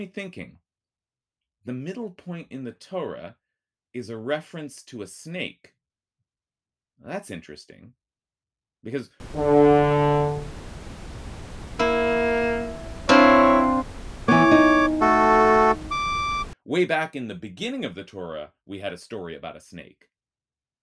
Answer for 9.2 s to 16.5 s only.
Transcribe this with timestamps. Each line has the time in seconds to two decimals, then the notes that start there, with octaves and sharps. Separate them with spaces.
9.36 D3
11.79 A#3 E4
13.09 C4 D4 E4 F4 C#5
14.28 E3 B3 C#5 D6
14.51 D#4
15.01 A3 F#4 A4
15.91 D6